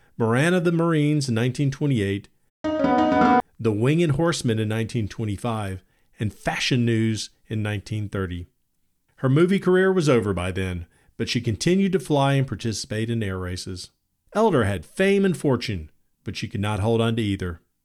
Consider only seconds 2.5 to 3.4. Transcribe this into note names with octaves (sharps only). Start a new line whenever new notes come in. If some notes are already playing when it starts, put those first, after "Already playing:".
D#4
C#4
B3
D#4
B3
A#3
B3